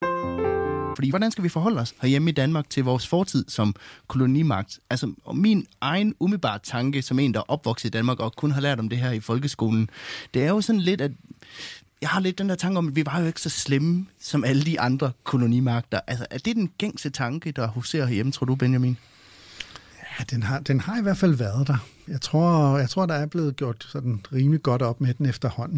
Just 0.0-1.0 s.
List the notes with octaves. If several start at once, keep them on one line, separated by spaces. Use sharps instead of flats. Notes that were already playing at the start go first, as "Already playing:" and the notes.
F3 C5
F2
A4
F2 G4
D3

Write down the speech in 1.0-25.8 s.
Fordi hvordan skal vi forholde os herhjemme i Danmark til vores fortid som kolonimagt? Altså min egen umiddelbare tanke som en, der er opvokset i Danmark og kun har lært om det her i folkeskolen, det er jo sådan lidt, at jeg har lidt den der tanke om, at vi var jo ikke så slemme som alle de andre kolonimagter. Altså, er det den gængse tanke, der huserer herhjemme, tror du, Benjamin? Ja, den har, den har i hvert fald været der. Jeg tror, jeg tror, der er blevet gjort sådan rimelig godt op med den efterhånden,